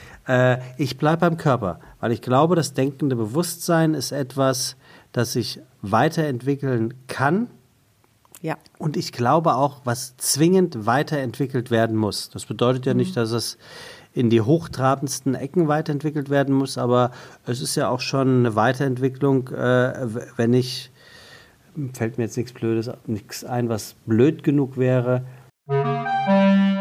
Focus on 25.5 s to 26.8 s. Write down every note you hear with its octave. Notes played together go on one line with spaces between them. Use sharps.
C#3
A#3
G5
G3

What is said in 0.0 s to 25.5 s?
Äh, ich bleibe beim Körper, weil ich glaube, das denkende Bewusstsein ist etwas, das sich weiterentwickeln kann. Ja. Und ich glaube auch, was zwingend weiterentwickelt werden muss. Das bedeutet ja mhm. nicht, dass es in die hochtrabendsten Ecken weiterentwickelt werden muss, aber es ist ja auch schon eine Weiterentwicklung, äh, wenn ich fällt mir jetzt nichts Blödes, nichts ein, was blöd genug wäre.